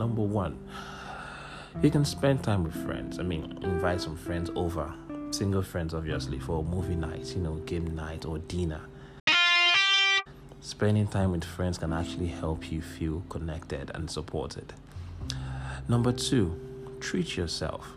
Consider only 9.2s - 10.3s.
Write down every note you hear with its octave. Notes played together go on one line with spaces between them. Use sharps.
D#4
F4
G4